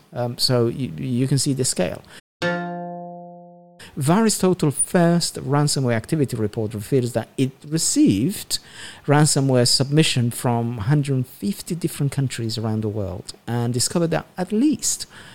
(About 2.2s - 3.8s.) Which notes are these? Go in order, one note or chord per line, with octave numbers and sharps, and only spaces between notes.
F3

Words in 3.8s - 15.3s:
VirusTotal first ransomware activity report reveals that it received ransomware submission from 150 different countries around the world and discovered that at least